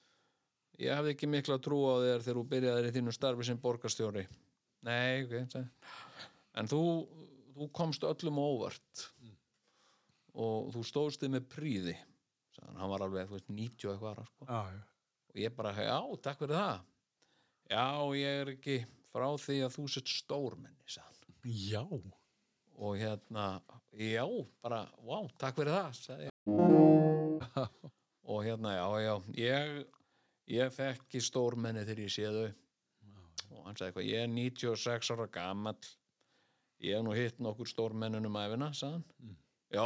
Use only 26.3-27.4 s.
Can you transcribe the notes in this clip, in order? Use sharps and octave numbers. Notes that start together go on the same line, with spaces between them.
G#2
F3
D#3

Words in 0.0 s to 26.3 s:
ég hefði ekki mikla trú á þér þegar þú byrjaðir í þínu starfi sem borgarstjóri. Nei, ok, sagði en þú, þú komst öllum óvart og þú stóðst þið með príði sagði hann, hann var alveg, þú veist, 90 og eitthvað sko. Já. og ég bara, já, takk fyrir það. Já, ég er ekki frá því að þú sett stórmenni sagði hann. Já. Og hérna, já, bara wow, takk fyrir það, sagði